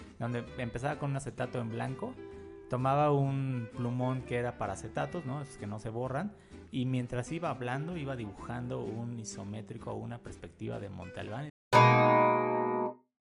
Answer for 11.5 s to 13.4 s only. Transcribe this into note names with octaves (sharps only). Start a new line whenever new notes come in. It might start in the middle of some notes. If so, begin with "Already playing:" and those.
B2 G#3 A#3 D#4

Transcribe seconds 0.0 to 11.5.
donde empezaba con un acetato en blanco, tomaba un plumón que era para acetatos, ¿no? Esos que no se borran, y mientras iba hablando, iba dibujando un isométrico o una perspectiva de Monte Albán y